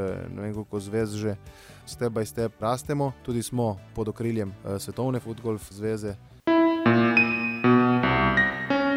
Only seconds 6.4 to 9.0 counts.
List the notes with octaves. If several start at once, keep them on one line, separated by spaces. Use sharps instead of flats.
E4
A#2
D#7
B2
C2
A#6
C#4